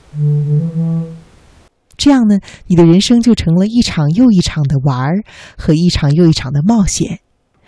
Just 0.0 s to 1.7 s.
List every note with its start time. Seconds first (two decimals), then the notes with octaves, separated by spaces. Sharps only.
0.13 D3
0.43 D3
0.58 E3
0.72 E3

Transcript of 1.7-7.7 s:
这样呢，你的人生就成了一场又一场的玩儿和一场又一场的冒险。